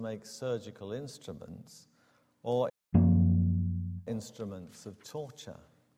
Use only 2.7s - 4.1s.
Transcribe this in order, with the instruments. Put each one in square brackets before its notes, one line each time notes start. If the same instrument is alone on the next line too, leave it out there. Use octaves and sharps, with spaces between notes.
[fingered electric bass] F#2 F3 A#3